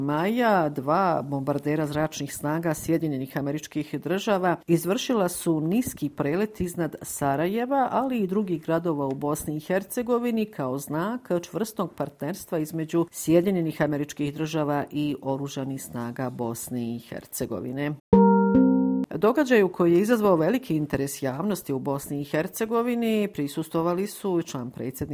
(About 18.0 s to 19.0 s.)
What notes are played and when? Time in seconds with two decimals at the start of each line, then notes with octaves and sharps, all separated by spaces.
18.13 G3 A#4
18.55 C4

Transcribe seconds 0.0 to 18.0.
maja dva bombardera zračnih snaga Sjedinjenih američkih država izvršila su niski prelet iznad Sarajeva, ali i drugih gradova u Bosni i Hercegovini kao znak čvrstog partnerstva između Sjedinjenih američkih država i oružanih snaga Bosne i Hercegovine.